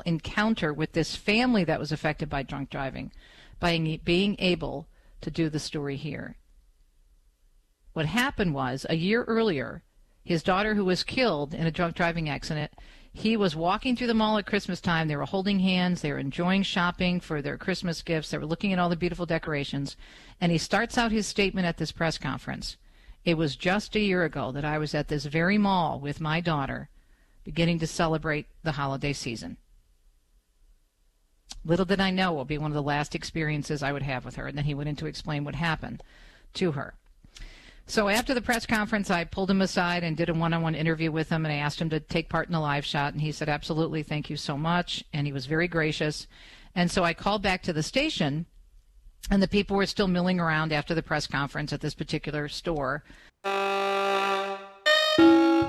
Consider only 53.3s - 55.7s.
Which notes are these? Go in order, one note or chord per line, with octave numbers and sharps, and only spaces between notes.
G3
D#5
C#4 E4